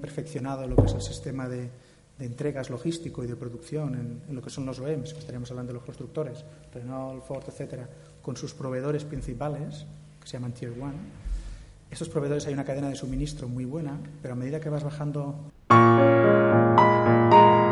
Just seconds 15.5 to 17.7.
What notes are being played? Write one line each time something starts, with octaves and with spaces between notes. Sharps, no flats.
A#2 C#6
C#4
G#3
A#2
G#3 B5
A#2
G#3 A#5